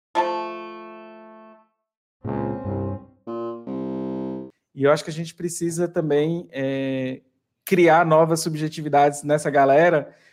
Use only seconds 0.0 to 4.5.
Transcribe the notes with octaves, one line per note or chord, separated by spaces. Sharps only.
F3 A3 A5
C#2 A#2 C4 C#4
C2 G2
A#2
C2